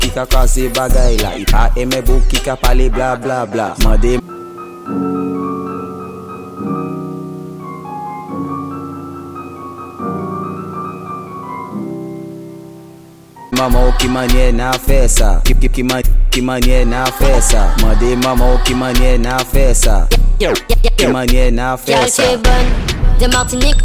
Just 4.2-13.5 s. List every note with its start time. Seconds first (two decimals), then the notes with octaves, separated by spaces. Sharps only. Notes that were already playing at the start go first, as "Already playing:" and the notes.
Already playing: F3 D#6
4.29 E6
4.58 D#6
4.86 F#2 C#3 F#3 A3 E6
5.02 E6
5.15 D#6
5.35 C#6
5.43 D6
5.67 E6
5.71 D#6
6.00 D#6
6.29 D#6
6.57 F#2 D#3 F#3 D#6
6.66 D6
6.75 D#6
7.60 C#6
7.64 C6
7.85 G#5
8.06 C6
8.28 F#2 D3 F3 C#6
8.45 C#6
8.49 D6
8.71 E6
8.92 E6
9.14 E6
9.35 D#6
9.56 C#6
9.78 D#6
9.99 G2 D#3 F#3 A#3 D6
10.19 C#6
10.31 D6
10.43 D#6
10.56 E6
10.73 D6
10.85 D#6
11.06 D6
11.27 C#6
11.43 B5
11.49 C6
11.70 C3 E3 G3
13.36 A#5